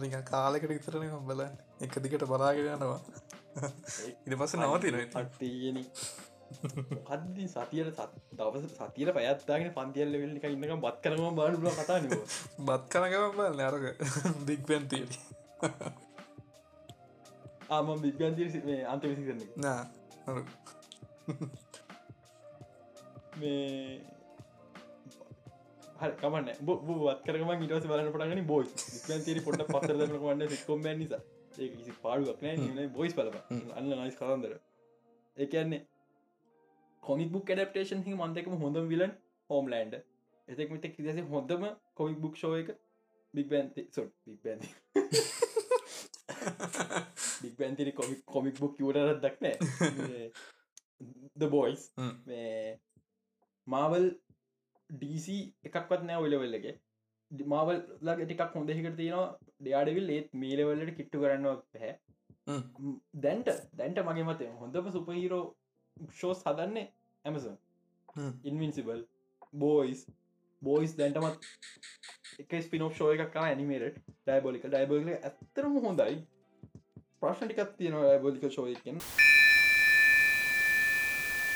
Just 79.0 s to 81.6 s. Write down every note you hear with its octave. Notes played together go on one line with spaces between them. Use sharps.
A6 D7 D#7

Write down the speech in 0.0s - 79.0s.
නික කාලෙකට ඉතරන බල එක දිකට බලාගෙනනවා ඉට පස නවතින අට්ටයන හදදි සතියට සත් දවස සතියට පයත්තාගෙන පන්තියල්ල වෙල්ලික ඉන්නක බත් කරම බාඩුල කතාන බත් කනගම බල නෑරක දික්වැන්තිී ආම බිගන්තිර මේ අන්ත විසි කරන නෑ මේ හර කමන්න. බත් කරම ඉටස බලන්න පටගන බොයි තේරි පොට පසර වන්න කොම නිසා. ඒ කිසි පාඩුවක් නෑ බොයිස් පලප අන්න නයිස් කරන්දර ඒකන්නේ කොමික් බුක් ඩප්ටේෂන් හි මන්තකම හොඳම විලන් හෝම්ලන්ඩ එතෙක් මෙතෙක් කිදස හොඳම කොමික් බුක් ෂෝ එක බික් බැන්ති සොට් බික් බැන්ති බික් බැන්තිරි කොමික් කොමික් බුක් කිවටරත් දක්නෑ ද බොයිස් මාවල් ඩීසි එකක්වත් නෑ ඔලවෙල්ලගේ මාවල් ලගේ ටිකක් හොඳහිකට තියෙනවා ඩයාඩවිල් ඒත් මේලවල්ලට කිට්ටු කරන්නවා පැහැ දැන්ට දැන්ට මගේ මතය හොඳම සුපහිරෝ ෂෝස් හදන්නේ ඇමසන් ඉන්වින්සිබල් බෝයිස් බෝයිස් දැන්ටමත් එක ස්පිනෝ් ෂෝ එකක් ඇනිමේට ඩයිබෝලික ඩයිබෝල ඇත්තරම හොඳයි. ප්‍රශ්ටිකත් තියෙන ඩයිබෝලික ෂෝයකෙන්